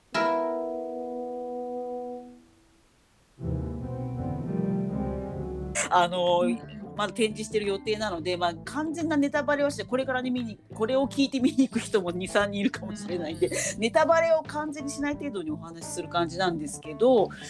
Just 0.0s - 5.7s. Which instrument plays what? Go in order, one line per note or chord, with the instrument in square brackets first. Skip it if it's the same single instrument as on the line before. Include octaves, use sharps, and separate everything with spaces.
[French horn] B3 [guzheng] E4 A#4
[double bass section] D#2 G#2 C3 E3
B1 B2 B3 C4
F#1 E2 G#2 D3 B3 C4
C3 D#3 F3 G3 A3
C#2 B2 G3 G#3 C4
G#1 C#2 D3 F#3